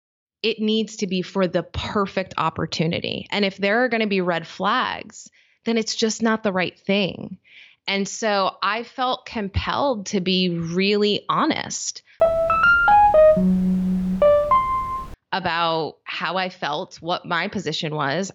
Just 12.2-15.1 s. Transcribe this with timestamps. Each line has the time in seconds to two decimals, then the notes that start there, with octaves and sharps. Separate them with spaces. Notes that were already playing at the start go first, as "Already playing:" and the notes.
12.21 E5
12.50 E6
12.63 F6
12.88 G#5
13.14 D#5
13.37 F#3
14.22 D5
14.51 C6